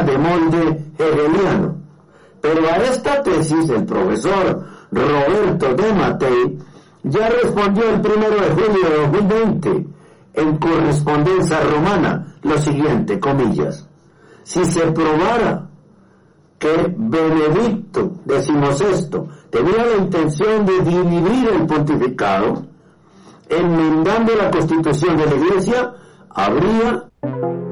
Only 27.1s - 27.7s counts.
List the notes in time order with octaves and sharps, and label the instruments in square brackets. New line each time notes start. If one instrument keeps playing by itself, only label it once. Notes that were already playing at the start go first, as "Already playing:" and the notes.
[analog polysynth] C3 [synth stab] B3 D4
[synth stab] B4
[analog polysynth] F3 [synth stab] F4 G#4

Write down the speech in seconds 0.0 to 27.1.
de molde hegeliano. Pero a esta tesis el profesor Roberto de Matei ya respondió el primero de julio de 2020 en correspondencia romana lo siguiente, comillas, si se probara que Benedicto XVI tenía la intención de dividir el pontificado, enmendando la constitución de la iglesia, habría